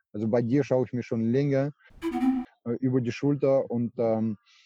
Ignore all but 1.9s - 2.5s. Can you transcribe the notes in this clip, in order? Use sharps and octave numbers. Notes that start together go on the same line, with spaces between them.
E4
B3
C4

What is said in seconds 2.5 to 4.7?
äh, über die Schulter und ähm,